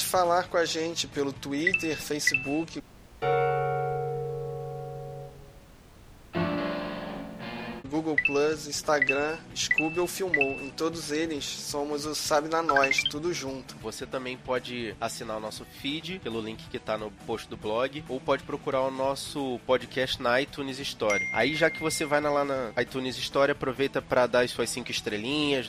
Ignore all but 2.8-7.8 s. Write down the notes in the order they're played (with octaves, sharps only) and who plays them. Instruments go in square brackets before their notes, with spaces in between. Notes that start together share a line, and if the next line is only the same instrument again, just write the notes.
[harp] C#3 A4 A#4 F#5
[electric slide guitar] B2 G#3 E5 [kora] F3 A3 D4
[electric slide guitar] G3 C#4 C5
B2 A#3 F4